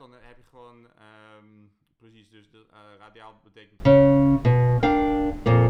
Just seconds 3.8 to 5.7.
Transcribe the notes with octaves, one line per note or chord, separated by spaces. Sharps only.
C#3 C#4
B2
D4 A#4 F5 G5
F2 A#2 A#3